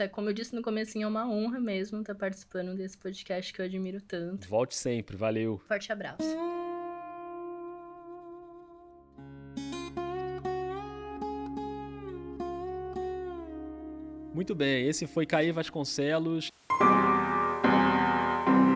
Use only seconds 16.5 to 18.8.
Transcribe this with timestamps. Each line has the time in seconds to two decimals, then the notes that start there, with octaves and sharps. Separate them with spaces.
16.70 C6
16.80 E2 B2 G3 C4 D6
17.64 E2 B2 G3 C4
18.46 C2 C3 E3 G3 C4